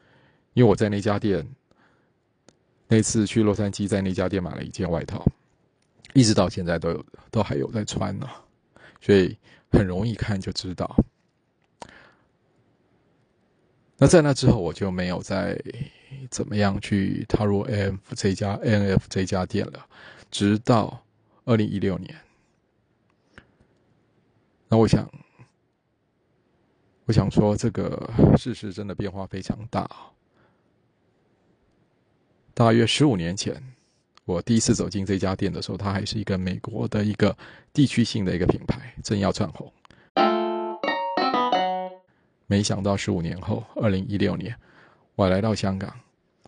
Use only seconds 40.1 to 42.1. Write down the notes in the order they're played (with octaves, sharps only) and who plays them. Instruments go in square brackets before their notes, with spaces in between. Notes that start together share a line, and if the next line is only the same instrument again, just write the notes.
[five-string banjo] G#3 A3 F4 G5
C#5 A#5
C4 F#4
E3 B3
F#3 F#5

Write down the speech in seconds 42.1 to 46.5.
没想到十五年后，二零一六年。我来到香港，